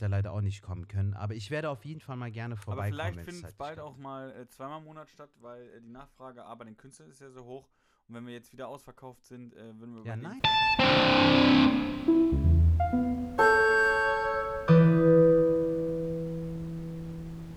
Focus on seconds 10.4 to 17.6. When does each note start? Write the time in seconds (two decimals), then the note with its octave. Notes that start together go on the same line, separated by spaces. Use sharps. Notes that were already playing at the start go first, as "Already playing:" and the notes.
10.45 A5
10.79 C4 D4
12.08 E4
12.32 C#2
12.44 E2
12.80 F5
12.93 B3
13.39 A4 C#5 G6
14.68 E3 B4 D5 D#6 G6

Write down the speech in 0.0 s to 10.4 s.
da leider auch nicht kommen können. Aber ich werde auf jeden Fall mal gerne Aber vorbeikommen. vielleicht wenn's findet es zeitlich bald auch mal äh, zweimal im Monat statt, weil äh, die Nachfrage A bei den Künstlern ist ja so hoch. Und wenn wir jetzt wieder ausverkauft sind, äh, würden wir Ja, nice.